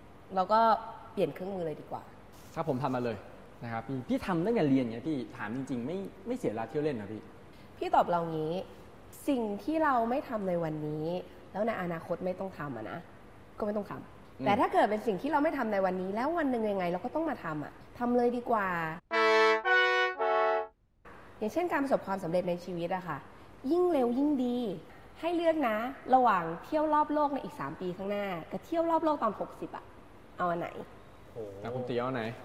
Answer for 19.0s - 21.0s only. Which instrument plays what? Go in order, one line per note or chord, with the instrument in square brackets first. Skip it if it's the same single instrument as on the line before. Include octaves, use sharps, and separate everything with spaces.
[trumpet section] A3 E4 A4
F#4 B4 F#5
C#4 F#4 A4 E5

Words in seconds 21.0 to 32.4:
อย่างเช่นการประสบความสำเร็จในชีวิตอะค่ะยิ่งเร็วยิ่งดีให้เลือกนะ ระหว่างเที่ยวรอบโลกในอีก 3 ปีข้างหน้า กับเที่ยวรอบโลกตอน 60อะ เอาอันไหนนะคุณตีเอาไหน